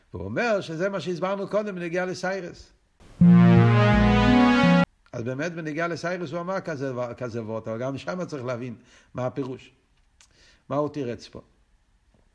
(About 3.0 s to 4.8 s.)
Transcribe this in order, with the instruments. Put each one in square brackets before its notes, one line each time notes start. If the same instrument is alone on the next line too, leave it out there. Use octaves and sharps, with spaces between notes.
[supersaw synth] A#2 [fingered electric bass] F3
[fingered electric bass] A#2 [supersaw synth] G#3
[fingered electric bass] A#1 [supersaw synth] B3
[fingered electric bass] B3 [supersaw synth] C#4
[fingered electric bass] F3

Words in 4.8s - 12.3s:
אז באמת בנגיעה לסיירס הוא אמר כזה, כזה וורט, אבל גם שם צריך להבין מה הפירוש. מה הוא תירץ פה?